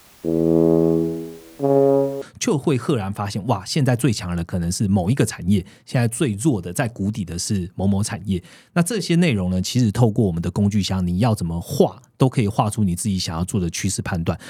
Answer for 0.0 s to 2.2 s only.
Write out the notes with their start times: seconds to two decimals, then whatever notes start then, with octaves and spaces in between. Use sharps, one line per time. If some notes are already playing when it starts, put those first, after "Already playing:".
0.25 E2
1.61 C#3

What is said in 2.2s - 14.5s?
就会赫然发现，哇，现在最强的可能是某一个产业，现在最弱的在谷底的是某某产业。那这些内容呢，其实透过我们的工具箱，你要怎么画，都可以画出你自己想要做的趋势判断。